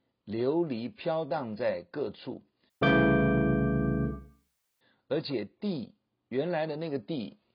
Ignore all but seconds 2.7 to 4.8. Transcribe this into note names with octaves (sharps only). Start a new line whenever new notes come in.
C2 C#3 E3 A3 D6 G6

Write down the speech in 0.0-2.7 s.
流离、飘荡在各处，